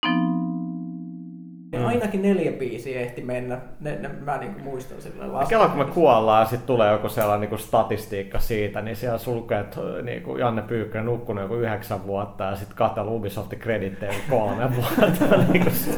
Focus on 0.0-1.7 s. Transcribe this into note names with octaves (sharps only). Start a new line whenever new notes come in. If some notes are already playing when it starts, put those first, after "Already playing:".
F3 B3 C4 D#4